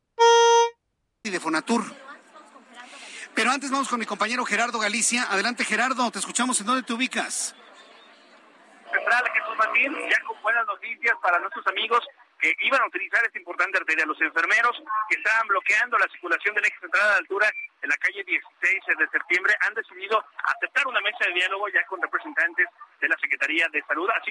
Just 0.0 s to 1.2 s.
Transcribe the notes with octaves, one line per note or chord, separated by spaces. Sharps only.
A#4